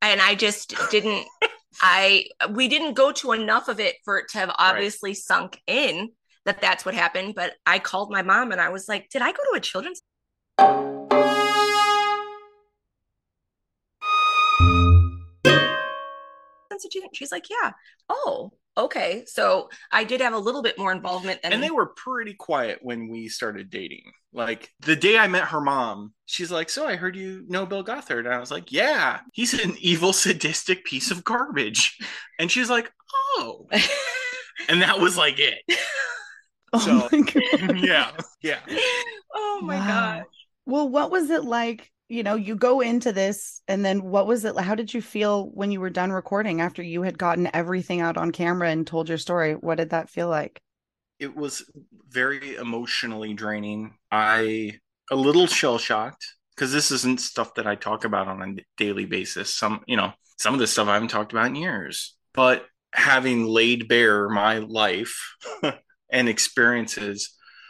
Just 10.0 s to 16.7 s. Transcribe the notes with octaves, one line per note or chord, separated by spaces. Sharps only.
C#3 G#3 G5
C#3 C4 G#4 D5
D#6
F2
C5 C#5 D#5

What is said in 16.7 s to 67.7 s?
institute?" And she's like, "Yeah." Oh, okay. So I did have a little bit more involvement than And they were pretty quiet when we started dating. Like the day I met her mom, she's like, So I heard you know Bill Gothard. And I was like, Yeah, he's an evil, sadistic piece of garbage. And she's like, Oh. and that was like it. Oh so, yeah. Yeah. Oh my wow. god. Well, what was it like you know, you go into this and then what was it? How did you feel when you were done recording after you had gotten everything out on camera and told your story? What did that feel like? It was very emotionally draining. I a little shell shocked because this isn't stuff that I talk about on a daily basis. Some, you know, some of the stuff I haven't talked about in years. But having laid bare my life and experiences,